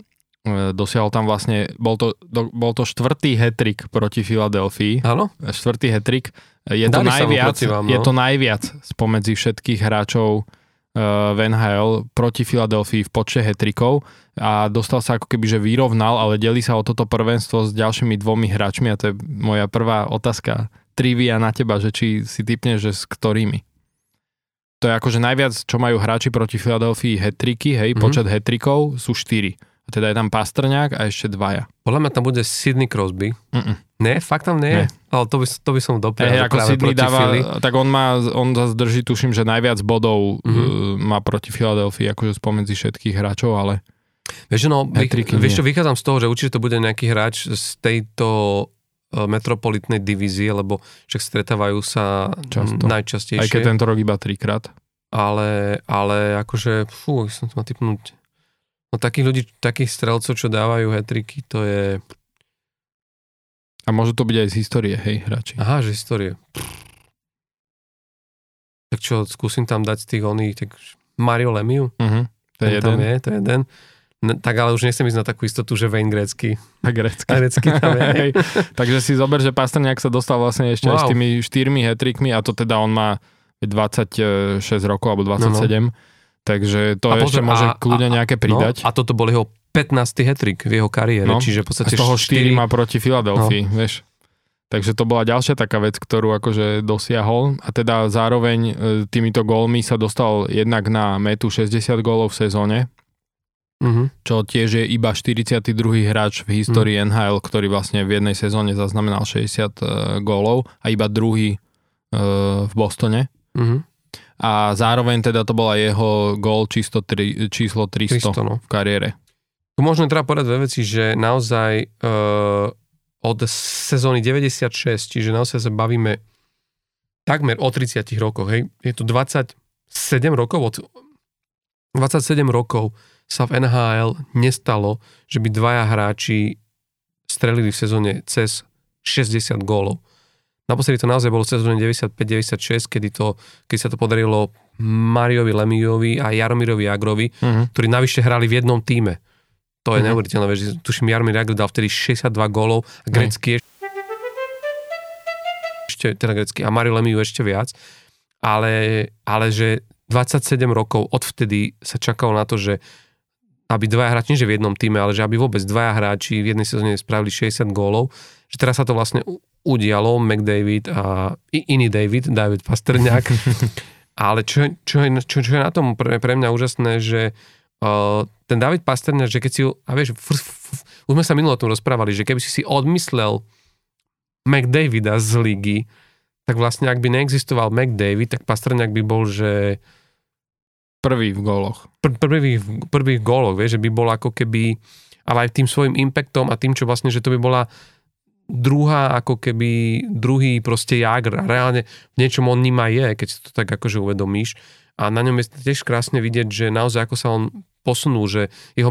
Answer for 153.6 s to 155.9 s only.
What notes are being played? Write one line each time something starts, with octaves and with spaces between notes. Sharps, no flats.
G4
G4
A4
B4
C5
D5
E5
E5
F5
E5